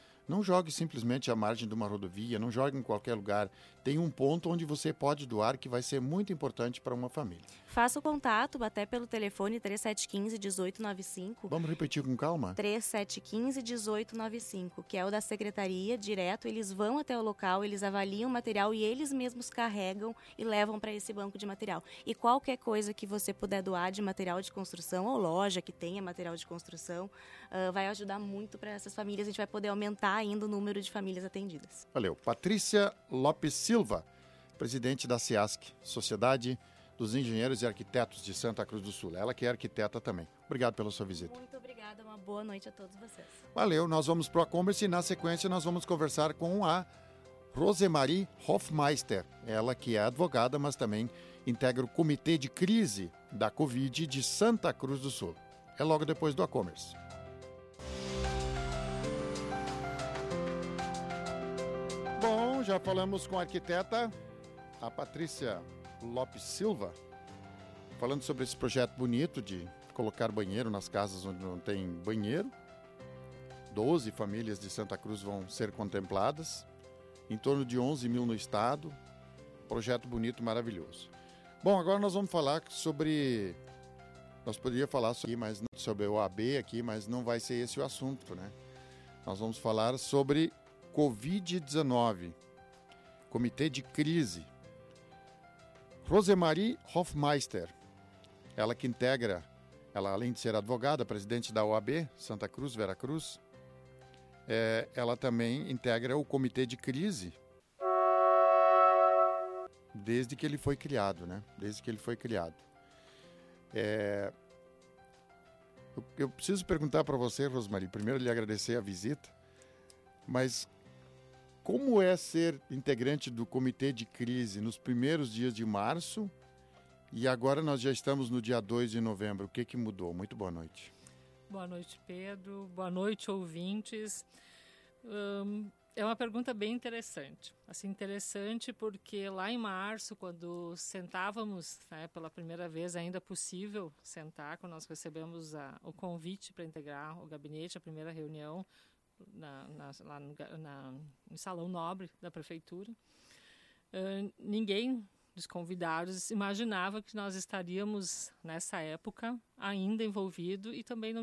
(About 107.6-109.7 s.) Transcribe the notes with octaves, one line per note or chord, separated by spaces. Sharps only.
F#4 C#5 E5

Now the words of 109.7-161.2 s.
desde que ele foi criado, né? Desde que ele foi criado. É, eu, preciso perguntar para você, Rosemarie, primeiro lhe agradecer a visita, mas como é ser integrante do comitê de crise nos primeiros dias de março e agora nós já estamos no dia 2 de novembro? O que, que mudou? Muito boa noite. Boa noite, Pedro. Boa noite, ouvintes. Um, é uma pergunta bem interessante. Assim, interessante porque lá em março, quando sentávamos, né, pela primeira vez, ainda possível sentar, quando nós recebemos a, o convite para integrar o gabinete, a primeira reunião, na, na, lá no, na, no Salão Nobre da Prefeitura. Uh, ninguém dos convidados imaginava que nós estaríamos, nessa época, ainda envolvido e também não